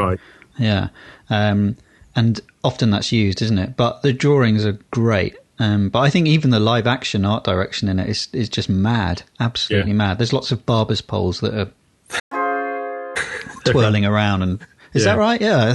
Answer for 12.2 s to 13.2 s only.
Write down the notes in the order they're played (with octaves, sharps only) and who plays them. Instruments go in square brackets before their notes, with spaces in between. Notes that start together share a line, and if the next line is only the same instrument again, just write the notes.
[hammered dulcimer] C#4 F4 G#4 C5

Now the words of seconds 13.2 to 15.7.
twirling around. And is Yeah. that right? Yeah.